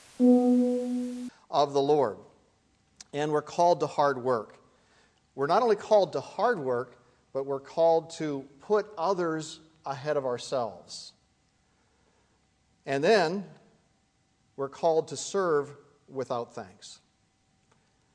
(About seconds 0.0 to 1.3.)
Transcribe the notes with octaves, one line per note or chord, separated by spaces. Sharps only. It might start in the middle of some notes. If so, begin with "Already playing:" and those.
B3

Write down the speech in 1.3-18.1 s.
of the Lord. And we're called to hard work. We're not only called to hard work, but we're called to put others ahead of ourselves. And then we're called to serve without thanks.